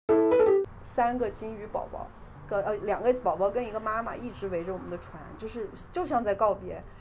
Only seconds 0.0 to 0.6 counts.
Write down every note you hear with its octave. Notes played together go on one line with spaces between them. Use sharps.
E4 A4
B4
A4
G4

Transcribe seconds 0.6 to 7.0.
三个金鱼宝宝，跟呃两个宝宝跟一个妈妈一直围着我们的船，就是就像在告别，